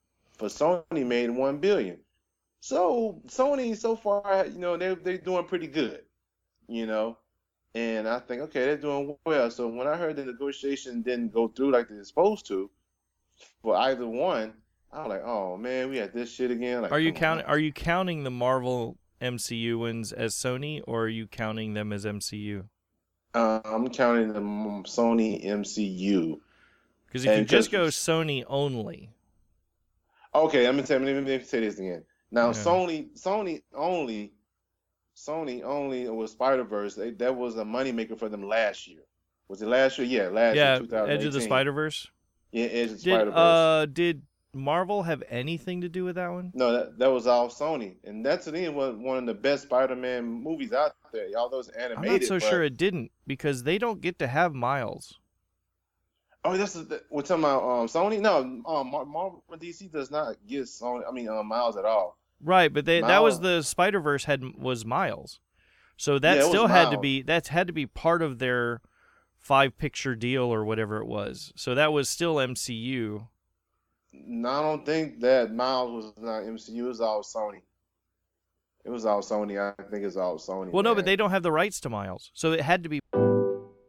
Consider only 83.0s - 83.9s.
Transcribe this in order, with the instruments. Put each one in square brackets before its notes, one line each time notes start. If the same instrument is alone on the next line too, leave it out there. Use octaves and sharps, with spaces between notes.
[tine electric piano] A2 G3 B3 D4 G4 B4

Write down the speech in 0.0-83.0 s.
for Sony made one billion. So Sony so far, you know, they they're doing pretty good, you know. And I think, okay, they're doing well. So when I heard the negotiation didn't go through like they're supposed to for either one, I was like, oh man, we had this shit again. Like, Are you counting? Are you counting the Marvel MCU ones as Sony, or are you counting them as MCU? Uh, I'm counting the Sony MCU. Because if you And just just- go Sony only, Okay, let me tell let me, let me say this again. Now Yeah. Sony Sony only Sony only was Spider Verse. That was a moneymaker for them last year. Was it last year? Yeah, last yeah, year, 2018. Edge of the Spider Verse. Yeah, Edge of the Spider Verse. uh did Marvel have anything to do with that one? No, that, that was all Sony, and that's to me was one of the best Spider-Man movies out there. All those I'm not so but- sure it didn't because they don't get to have Miles. Oh, this is the, we're talking about um, Sony. No, um, Mar- Marvel DC does not get Sony. I mean, um, Miles at all. Right, but they that was the Spider Verse had was Miles. So that Yeah, still had to be that's had to be part of their five picture deal or whatever it was. So that was still MCU. No, I don't think that Miles was not MCU. It was all Sony. It was all Sony. I think it's all Sony. Well, no, but they don't have the rights to Miles, so it had to be